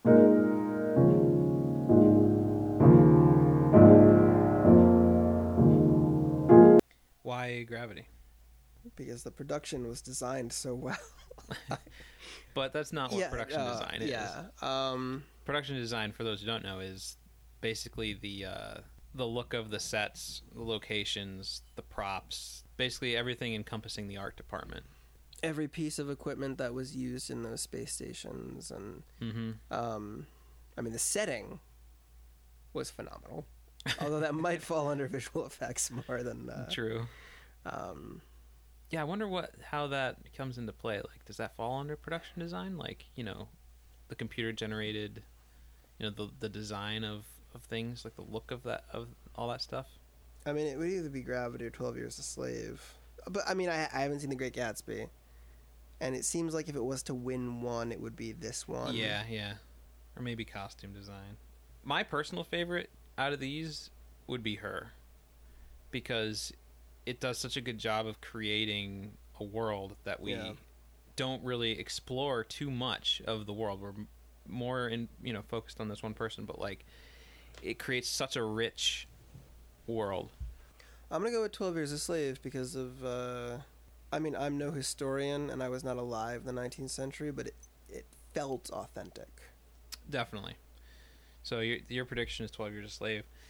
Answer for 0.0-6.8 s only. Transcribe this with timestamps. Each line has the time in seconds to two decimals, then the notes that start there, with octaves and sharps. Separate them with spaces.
0.05 A#2 G#3 D#4 A#4
0.96 D#2 C#3 F3 G#3 C#4
1.89 A#1 G#2 G#3 F4
2.80 D#2 C#3 F3
3.73 A#1 G#2 F3 G#3
4.64 F2 F3 A#3
5.57 D#2 C#3 F3 G#3 D#4
6.49 A#2 F3 G#3 F4 G#4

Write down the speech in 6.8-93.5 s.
Why Gravity? because the production was designed so well. But that's not what production uh, design is. Yeah. Um, production design for those who don't know is basically the uh, the look of the sets the locations the props basically everything encompassing the art department every piece of equipment that was used in those space stations and mm-hmm. um, I mean the setting was phenomenal. Although that might fall under visual effects more than uh, true um, yeah i wonder what how that comes into play like does that fall under production design like you know the computer generated you know the the design of of things like the look of that of all that stuff I mean, it would either be Gravity or Twelve Years a Slave. But I mean, I, I haven't seen The Great Gatsby, and it seems like if it was to win one, it would be this one. Yeah, yeah. Or maybe costume design. My personal favorite out of these would be her. Because it does such a good job of creating a world that we Yeah. don't really explore too much of the world. We're more in, you know, focused on this one person, but like it creates such a rich world. I'm gonna go with Twelve Years a Slave because of. Uh, I mean, I'm no historian, and I was not alive in the 19th century, but it it felt authentic. Definitely. So your your prediction is Twelve Years a Slave.